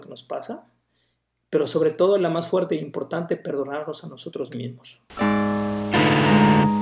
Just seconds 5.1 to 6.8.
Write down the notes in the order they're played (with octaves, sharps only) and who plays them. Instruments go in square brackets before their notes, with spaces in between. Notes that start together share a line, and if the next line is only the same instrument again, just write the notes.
[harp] G#2 D5 E6
[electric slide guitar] D3 A3 F4 [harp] D#4 B4
[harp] G#3 A#5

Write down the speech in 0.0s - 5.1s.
que nos pasa. Pero sobre todo, la más fuerte e importante, perdonarnos a nosotros mismos.